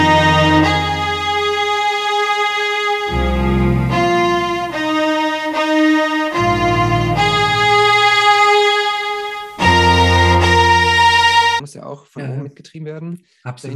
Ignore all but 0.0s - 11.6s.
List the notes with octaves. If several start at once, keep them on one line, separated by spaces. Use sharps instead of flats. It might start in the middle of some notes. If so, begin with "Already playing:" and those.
Already playing: F2 D#3 D#4
G#4
C2 A#2 F3
F4
D#4
D#4
A#1 G#2 D#3 F4
G#4
F2 F3 A#4
A#4